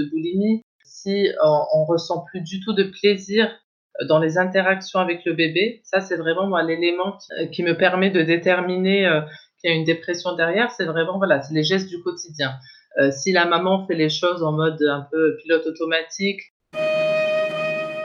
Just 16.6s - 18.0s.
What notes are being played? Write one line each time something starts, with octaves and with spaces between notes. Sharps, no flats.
D#5
D#5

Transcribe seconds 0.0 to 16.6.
de boulimie, si on, on ressent plus du tout de plaisir dans les interactions avec le bébé, ça c'est vraiment moi l'élément qui, qui, me permet de déterminer qu'il y a une dépression derrière, c'est vraiment voilà, c'est les gestes du quotidien. Euh, si la maman fait les choses en mode un peu pilote automatique